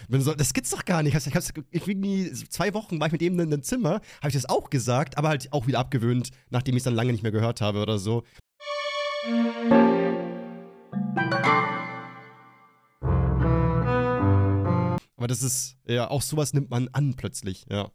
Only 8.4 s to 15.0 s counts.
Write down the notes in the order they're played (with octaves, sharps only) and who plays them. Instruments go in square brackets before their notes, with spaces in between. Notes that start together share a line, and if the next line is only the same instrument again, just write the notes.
[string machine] D5 C#6
A#3
[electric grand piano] F3 G4 [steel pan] C#4 C#5 A5
[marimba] C#3 G3 A3
[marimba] B2 F3 E4 [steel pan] F4 G5 B5
[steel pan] C#5 G5 [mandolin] F#6
[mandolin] C4 D4 D6 [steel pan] A4 B5 C#6
[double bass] C2 F2
B2 E3
B3
G2
B2 F3